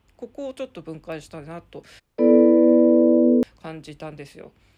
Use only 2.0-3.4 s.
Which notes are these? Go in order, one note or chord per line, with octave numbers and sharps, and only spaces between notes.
B3 E4 A4 B4 D5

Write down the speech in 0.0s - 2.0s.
ここをちょっと分解したなと